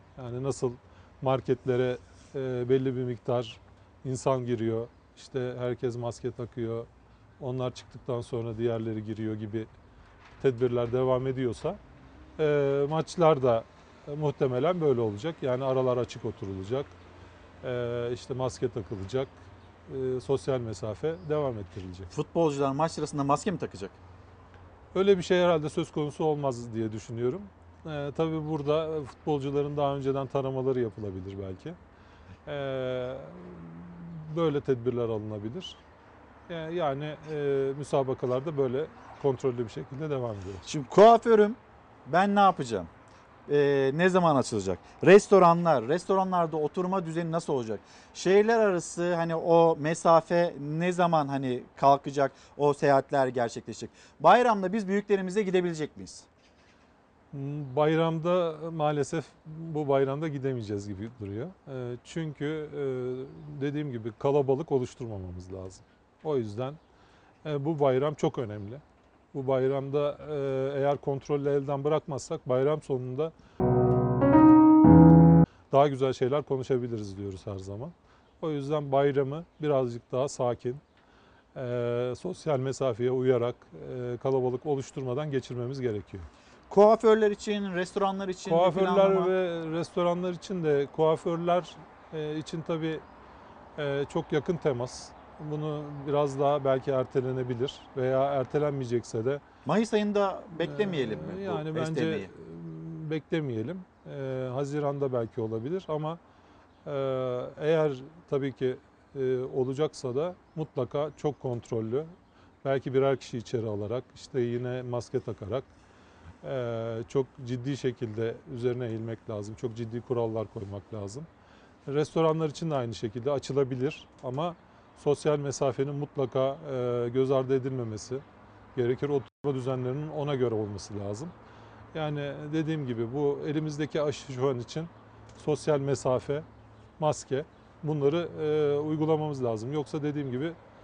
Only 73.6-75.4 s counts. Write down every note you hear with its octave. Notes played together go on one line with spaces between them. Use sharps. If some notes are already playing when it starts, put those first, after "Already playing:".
Already playing: C#2 B2 F#3 F#4
C#4
D#4
E2 C#3 E3